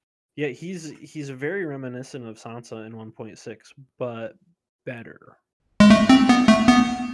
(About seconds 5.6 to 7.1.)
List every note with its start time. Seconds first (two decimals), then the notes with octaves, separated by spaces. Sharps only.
5.80 G#3
5.90 A3
6.09 C4
6.29 B3
6.48 A3
6.68 B3